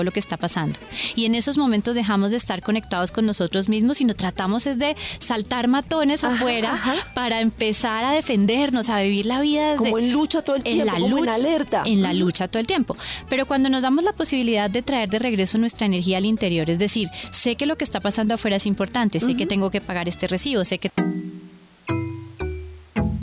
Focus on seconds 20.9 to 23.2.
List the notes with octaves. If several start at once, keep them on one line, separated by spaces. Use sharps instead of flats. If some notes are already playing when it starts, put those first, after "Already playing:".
F3 F#3 A#3 D#4 G4 B6
G2 B2 E4 B5 C7 D#7
D#2 F#4 D7
C2 F2 B2 E3 G#3 A3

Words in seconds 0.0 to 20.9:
lo que está pasando. Y en esos momentos dejamos de estar conectados con nosotros mismos y nos tratamos es de saltar matones afuera para empezar a defendernos, a vivir la vida desde, como en lucha todo el tiempo, en la como lucha, en alerta. En la lucha todo el tiempo. Pero cuando nos damos la posibilidad de traer de regreso nuestra energía al interior, es decir, sé que lo que está pasando afuera es importante, sé que tengo que pagar este recibo, sé que